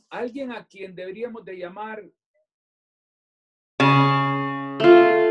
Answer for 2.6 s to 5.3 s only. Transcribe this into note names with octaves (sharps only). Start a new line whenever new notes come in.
C#3
A3 F4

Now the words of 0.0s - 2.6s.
alguien a quien deberíamos de llamar